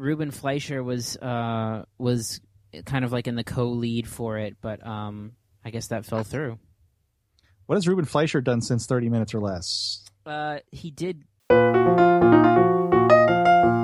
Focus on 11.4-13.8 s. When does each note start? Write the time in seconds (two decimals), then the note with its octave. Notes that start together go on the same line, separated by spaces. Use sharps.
11.50 A#2 B4
11.74 F#4
11.86 F3
11.98 F4
12.21 A#2 F4
12.32 D#4
12.44 F4
12.56 F3 F#4
12.92 A#2 F#4
13.10 D#5
13.28 F3 F5
13.45 F5
13.63 A#2